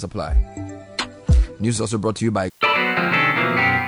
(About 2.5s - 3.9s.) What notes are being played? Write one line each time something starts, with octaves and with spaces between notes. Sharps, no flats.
A4 D5 A5 B5
F#3 B3 F#4 C5
F3 G#3 A#3 C4
C3 D#3 C#4 D4 A4
B2 E3 F3 A#3
B1 F#2 B3 C4 G4 A#4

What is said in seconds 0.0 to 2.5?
apply. News is also brought to you by